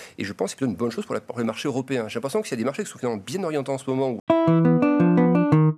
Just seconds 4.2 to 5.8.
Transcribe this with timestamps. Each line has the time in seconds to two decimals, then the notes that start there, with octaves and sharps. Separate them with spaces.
4.30 E4
4.47 E3
4.65 B3
4.82 D4
5.00 F3
5.17 B3
5.35 D4
5.52 D#3